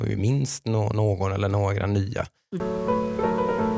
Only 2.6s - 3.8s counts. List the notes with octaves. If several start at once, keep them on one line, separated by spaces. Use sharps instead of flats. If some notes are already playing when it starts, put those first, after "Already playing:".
Already playing: A2 F#3 A3 C#5
A2 B4
A4
F#3 A3 A#4
B4
A#4
A2 A4